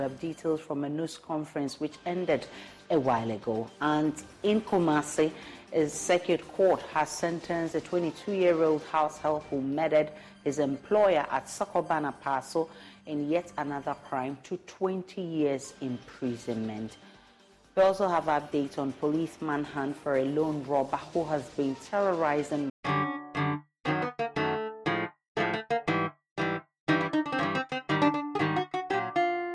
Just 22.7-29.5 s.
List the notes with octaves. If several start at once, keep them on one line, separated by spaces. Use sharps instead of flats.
F#2 D3 G3 C#4
F#2 D3 G3
F#2 D#3 F#3 C4
B3
A#3
F#2 D#3 F#3 A3
A2 F3 G#3
A2 F3 G#3 A3
A3
A#3
G#2 E3 G3
G#2 E3 G3
G2 E3 G3 D#4
E4
D#4
D4
C4
G2 E3 G3 C#4
C4
C4
G#2 D#3 G3 D#4
D4
D4
G#4
G#2 D#3 G3 G4
F#4
F#4
A#2 F#3 G4
F4